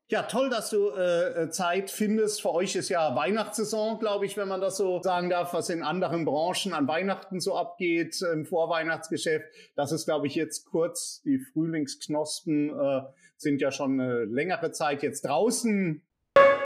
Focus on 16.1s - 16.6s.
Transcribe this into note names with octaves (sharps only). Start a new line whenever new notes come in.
C#5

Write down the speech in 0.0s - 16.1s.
Ja, toll, dass du äh, Zeit findest. Für euch ist ja Weihnachtssaison, glaube ich, wenn man das so sagen darf, was in anderen Branchen an Weihnachten so abgeht im Vorweihnachtsgeschäft. Das ist, glaube ich, jetzt kurz. Die Frühlingsknospen äh, sind ja schon eine längere Zeit jetzt draußen.